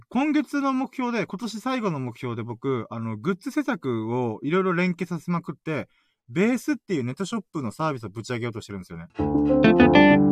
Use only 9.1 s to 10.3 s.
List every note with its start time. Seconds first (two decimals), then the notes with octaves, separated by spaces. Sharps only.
9.19 D2
9.34 D3
9.49 C4
9.64 F3 A3
9.80 D2 B3
9.95 G3 D4
10.10 D3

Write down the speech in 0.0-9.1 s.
今月の目標で、今年最後の目標で僕、あの、グッズ制作をいろいろ連携させまくって、ベースっていうネットショップのサービスをぶち上げようとしてるんですよね。